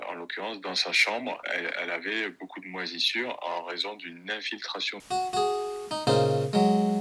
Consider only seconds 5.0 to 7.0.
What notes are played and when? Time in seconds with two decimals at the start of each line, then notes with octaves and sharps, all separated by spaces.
5.11 F#4
5.33 F#4 G#4
5.91 D#4
6.07 A#2 C#3 D#4 C5
6.53 F#3 G#3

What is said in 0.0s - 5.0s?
En l'occurrence, dans sa chambre, elle, elle, avait beaucoup de moisissures en raison d'une infiltration